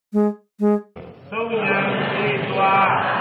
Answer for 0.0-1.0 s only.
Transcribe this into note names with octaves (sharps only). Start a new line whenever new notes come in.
G#3
G#3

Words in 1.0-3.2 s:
သုတ်ရန်ရှိသွား